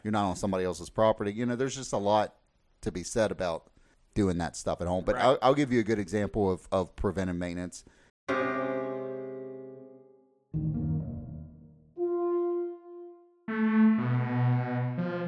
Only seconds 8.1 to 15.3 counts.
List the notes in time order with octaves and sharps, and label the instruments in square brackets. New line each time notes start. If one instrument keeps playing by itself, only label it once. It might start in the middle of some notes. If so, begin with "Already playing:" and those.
[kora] C3 G#3 C#4 G4
[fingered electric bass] A1 D2 D#3
F#2 D#3 A#3
E1
[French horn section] F4
[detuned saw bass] A3
B2
F3